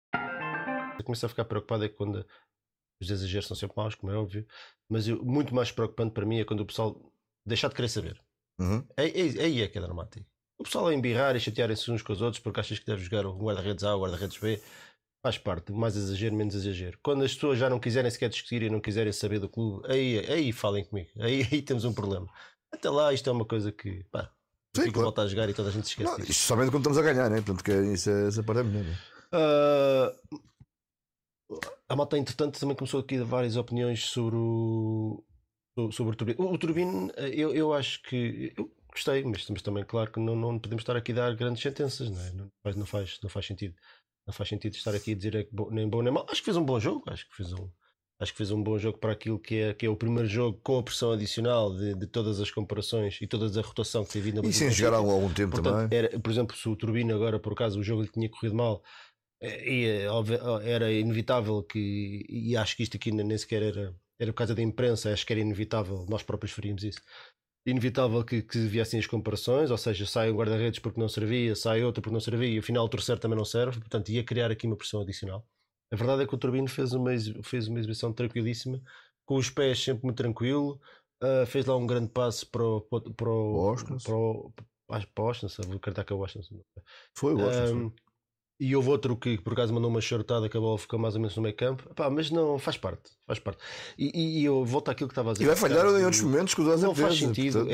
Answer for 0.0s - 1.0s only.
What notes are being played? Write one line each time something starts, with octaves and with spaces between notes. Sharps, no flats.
B3 G#4 F5 A#5 F6
C5
D#3 A5 C6
D3 E3 A5 D6 G6
C4 C5 D5 G5
C6 D#6 E6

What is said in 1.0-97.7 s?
Eu começo a ficar preocupado é quando os exageros são sempre maus, como é óbvio. Mas eu, muito mais preocupante para mim é quando o pessoal deixar de querer saber. Uhum. Aí é, é, é, que é dramático. O pessoal a embirrar e chatearem-se uns com os outros porque achas que deve jogar um guarda-redes A ou guarda-redes B. Faz parte, mais exagero, menos exagero. Quando as pessoas já não quiserem sequer discutir e não quiserem saber do clube, aí, aí falem comigo. Aí, aí temos um problema. Até lá, isto é uma coisa que pá, Sim, fica claro. volta a jogar e toda a gente esquece. Não, isto somente quando estamos a ganhar, né? Portanto, que é, isso, é, essa parte é melhor. Uh, a malta, entretanto, também começou aqui a dar várias opiniões sobre o, sobre o Turbino. O, o Turbino, eu, eu acho que. Eu gostei, mas estamos também claro que não, não podemos estar aqui a dar grandes sentenças, não, é? não, faz, não, faz, não faz sentido. Não faz sentido estar aqui a dizer é nem bom nem mal. Acho que fez um bom jogo, acho que fez um, Acho que fez um bom jogo para aquilo que é, que é o primeiro jogo com a pressão adicional de, de todas as comparações e toda a rotação que tem vindo a E sem jogar há algum tempo Portanto, também. Era, por exemplo, se o Turbino agora, por acaso, o jogo lhe tinha corrido mal, eh, era inevitável que, e acho que isto aqui nem sequer era, era por causa da imprensa, acho que era inevitável, nós próprios faríamos isso. Inevitável que, que viessem as comparações, ou seja, sai um guarda-redes porque não servia, sai outro porque não servia, e afinal o terceiro também não serve, portanto ia criar aqui uma pressão adicional. A verdade é que o Turbino fez uma, fez uma exibição tranquilíssima, com os pés sempre muito tranquilo. Uh, fez lá um grande passo para o. Para o, para o, para o, para o Washington, vou acreditar que é o Washington. Foi o Washington. Um, e houve outro que por acaso mandou uma charutada que a bola ficou mais ou menos no meio campo. Pá, mas não, faz parte, faz parte. E, e, eu volto àquilo que estava a dizer. E vai falhar em outros momentos que o Não faz sentido portanto...